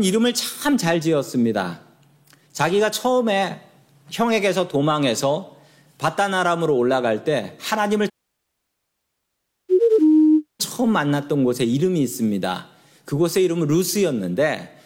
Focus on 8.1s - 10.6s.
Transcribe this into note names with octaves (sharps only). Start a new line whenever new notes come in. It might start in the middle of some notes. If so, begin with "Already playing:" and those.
F#4
A#4
A4
D#4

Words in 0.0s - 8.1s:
이름을 참잘 지었습니다. 자기가 처음에 형에게서 도망해서 바다나람으로 올라갈 때 하나님을